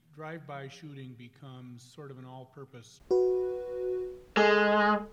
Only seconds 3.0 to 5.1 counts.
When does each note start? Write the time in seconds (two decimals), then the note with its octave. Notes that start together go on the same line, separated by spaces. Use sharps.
3.11 F#4 B4
4.37 G#3 A4